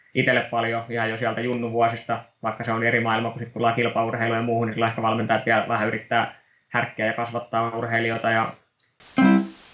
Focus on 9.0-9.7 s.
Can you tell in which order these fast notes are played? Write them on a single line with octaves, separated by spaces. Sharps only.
C4 G3 E4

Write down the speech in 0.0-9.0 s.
itselle paljon ihan jo sieltä junnuvuosista, vaikka se on eri maailma, kun sitten tullaan kilpaurheiluun ja muuhun, niin sillä ehkä valmentajat vielä vähän yrittää härkkiä ja kasvattaa urheilijoita ja